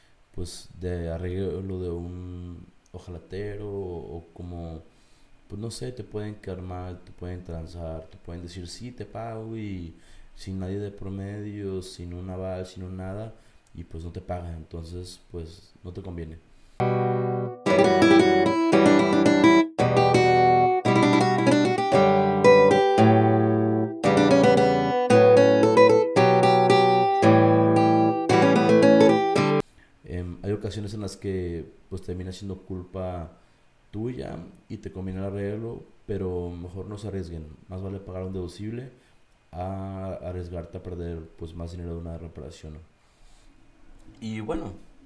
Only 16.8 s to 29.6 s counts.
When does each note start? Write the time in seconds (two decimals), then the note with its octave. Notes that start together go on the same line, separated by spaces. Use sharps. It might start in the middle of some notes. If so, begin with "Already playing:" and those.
Already playing: B2 G3 F#4
17.66 F#2 E3 G3 E4
17.78 G4
17.84 F#4
18.02 E4
18.11 G4
18.19 F#4
18.46 E4
18.72 F#2 E3 G3 F#4
18.86 D4
18.99 E4
19.12 D4
19.26 D4
19.44 E4
19.78 E2 B2 G3
19.97 G4
20.14 F#4
20.85 B2 G3 E4
20.95 E4
21.02 D4
21.13 E4
21.21 F#4
21.38 E4
21.47 C#4
21.51 D4
21.65 F#4
21.78 G4
21.92 F#2 D3 G3
22.44 B4
22.71 G4
22.98 A2 F#3
24.04 E2 C#3 G3 D4
24.17 D4
24.31 C#4
24.43 B3
24.57 B3
25.10 A2 F#3 B3
25.37 C#4
25.63 A4
25.77 B4
25.89 A4
26.16 B2 F#3 G4
26.43 G4
26.70 G4
27.22 A2 E3 G3
27.76 G4
28.29 A2 E3 G3 F#4
28.42 C#4
28.56 B3
28.69 A3
28.82 C#4
29.00 A4
29.09 G4
29.35 D3 G3 A4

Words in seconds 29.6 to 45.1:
em, hay ocasiones en las que pues termina siendo culpa tuya y te conviene el arreglo pero mejor no se arriesguen. Más vale pagar un deducible a arriesgarte a perder pues más dinero de una reparación. Y bueno,